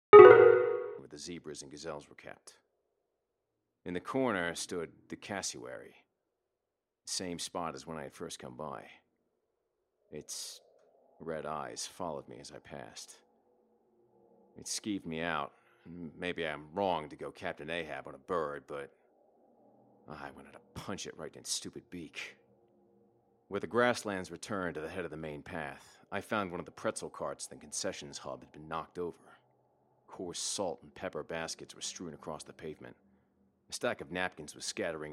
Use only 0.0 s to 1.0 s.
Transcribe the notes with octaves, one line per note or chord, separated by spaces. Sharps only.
G#4
F#4
B4
A#4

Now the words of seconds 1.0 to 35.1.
where the zebras and gazelles were kept. In the corner stood the cassowary, the same spot as when I had first come by. Its red eyes followed me as I passed. It skeeved me out. Maybe I'm wrong to go Captain Ahab on a bird, but I wanted to punch it right in its stupid beak. Where the grasslands returned to the head of the main path, I found one of the pretzel carts the concessions hub had been knocked over. Coarse salt and pepper baskets were strewn across the pavement. A stack of napkins was scattering